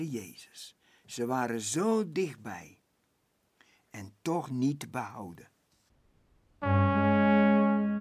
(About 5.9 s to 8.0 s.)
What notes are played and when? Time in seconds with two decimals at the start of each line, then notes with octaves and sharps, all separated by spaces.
6.63 G2 C#4
6.96 G#3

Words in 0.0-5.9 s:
Jezus. Ze waren zo dichtbij en toch niet behouden.